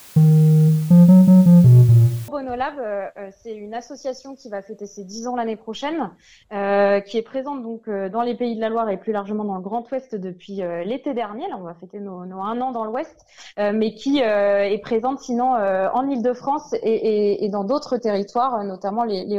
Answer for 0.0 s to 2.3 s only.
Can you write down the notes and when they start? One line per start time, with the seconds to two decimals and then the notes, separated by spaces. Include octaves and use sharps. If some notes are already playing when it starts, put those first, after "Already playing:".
0.16 D#3
0.90 F3
1.08 F#3
1.27 F#3
1.46 F3
1.64 B2
1.89 A#2